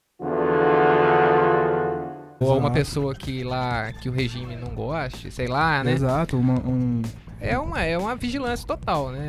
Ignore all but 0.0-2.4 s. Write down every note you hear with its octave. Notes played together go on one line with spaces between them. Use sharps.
E2 D3 F3 F4 F#4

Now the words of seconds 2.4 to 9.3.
ou uma pessoa que lá que o regime não goste, sei lá, né? Exato, uma, um é uma, é uma vigilância total, né?